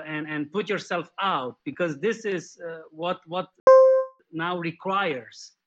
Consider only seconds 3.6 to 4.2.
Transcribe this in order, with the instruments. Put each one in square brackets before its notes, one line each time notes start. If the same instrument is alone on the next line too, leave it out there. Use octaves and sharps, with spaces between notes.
[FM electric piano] C5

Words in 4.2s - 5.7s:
now requires